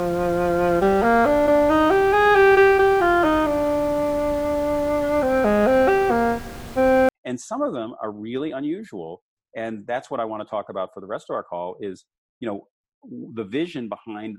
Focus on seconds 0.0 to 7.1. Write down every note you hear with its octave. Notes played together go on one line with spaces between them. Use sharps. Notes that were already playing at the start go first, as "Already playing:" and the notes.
Already playing: F3
G3
A#3
D4
D4
D#4
G4
G#4
G4
G4
G4
F4
D#4
D4
C4
G#3
C4
G4
A#3
C4